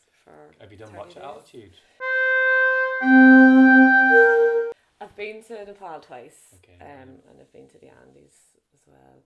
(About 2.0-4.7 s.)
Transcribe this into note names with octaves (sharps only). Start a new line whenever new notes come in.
C5
C4 G5
A#4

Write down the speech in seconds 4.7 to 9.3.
I've been to Nepal twice, Okay, um, and I've been to the Andes as well.